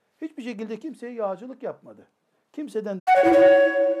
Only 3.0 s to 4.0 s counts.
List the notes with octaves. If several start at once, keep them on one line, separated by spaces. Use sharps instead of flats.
F#5
C#5
E4
C#5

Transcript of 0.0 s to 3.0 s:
Hiçbir şekilde kimseye yağcılık yapmadı. Kimseden